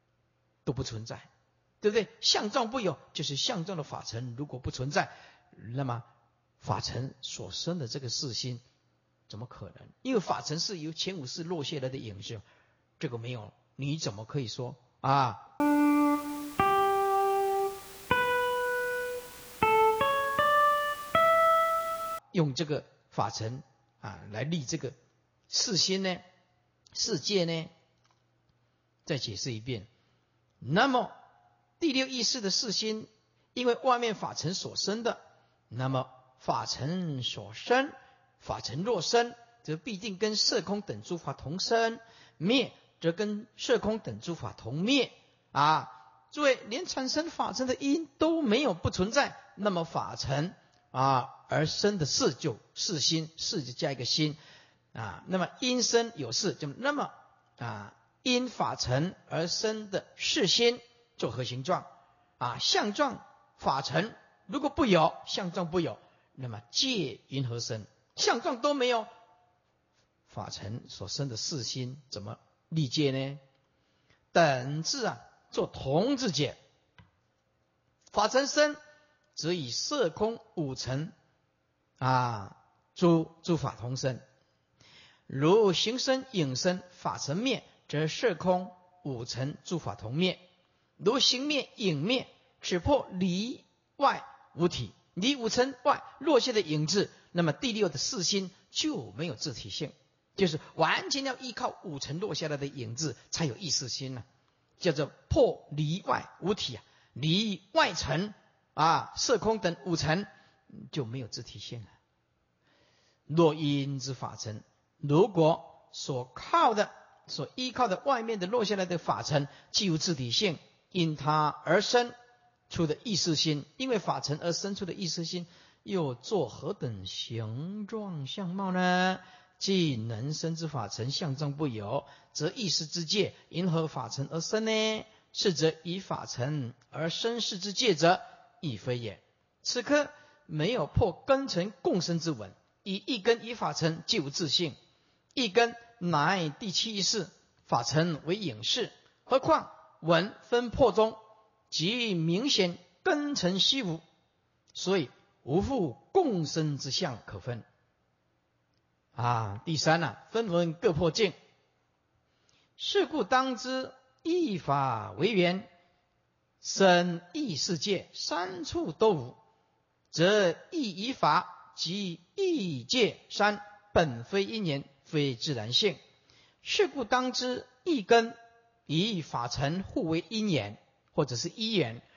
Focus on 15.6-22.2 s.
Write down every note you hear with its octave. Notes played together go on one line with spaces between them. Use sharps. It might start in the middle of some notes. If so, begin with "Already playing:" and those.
Already playing: D4
G4
B4
A4
C#5
D5
E5